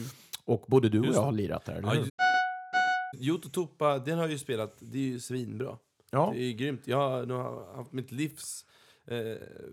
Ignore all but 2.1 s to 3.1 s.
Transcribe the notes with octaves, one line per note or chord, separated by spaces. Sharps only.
F#5
F#5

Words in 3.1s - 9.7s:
Jototoppa, den har ju spelat, det är ju svinbra. Ja. Det är grymt. Jag har nog haft mitt livs eh,